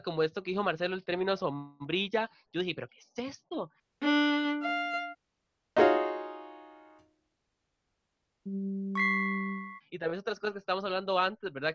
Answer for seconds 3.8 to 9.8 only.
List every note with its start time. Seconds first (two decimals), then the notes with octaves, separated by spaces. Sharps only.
4.03 D4
4.63 F5
5.77 D#4 F4 F#4 G#4 C#5 F5
8.47 G3
8.95 C#6 B6 C7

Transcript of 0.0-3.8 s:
Como esto que dijo Marcelo, el término sombrilla, yo dije, pero ¿qué es esto?